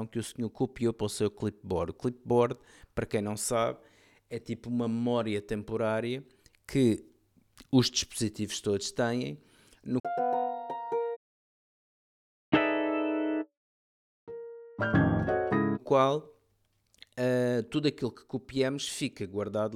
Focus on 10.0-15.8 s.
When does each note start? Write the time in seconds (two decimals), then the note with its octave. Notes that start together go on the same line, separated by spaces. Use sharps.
10.05 F5
10.17 B3
10.33 A#5
10.70 A#5
10.92 A#4
12.53 D#4 G#4 A4 B4 D5 E5
14.28 A#4
14.79 A2 E4 D5 F6 G6
14.93 A1 F2 D#3 C#4 G6 G#6
15.27 F#4 A4 C5 C#5 D#5 F#5
15.51 G#2 C#3 E4 A4 D#6 A#6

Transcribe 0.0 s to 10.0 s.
que o senhor copiou para o seu clipboard. O clipboard, para quem não sabe, é tipo uma memória temporária que os dispositivos todos têm, no